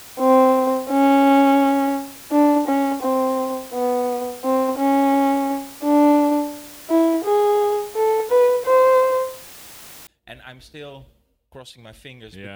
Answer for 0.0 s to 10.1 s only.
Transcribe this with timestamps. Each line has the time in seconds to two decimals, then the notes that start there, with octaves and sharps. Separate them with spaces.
0.20 C4
0.91 C#4
2.32 D4
2.67 C#4
3.03 C4
3.73 B3
4.44 C4
4.78 C#4
5.84 D4
6.89 E4
7.25 G#4
7.95 A4
8.30 B4
8.66 C5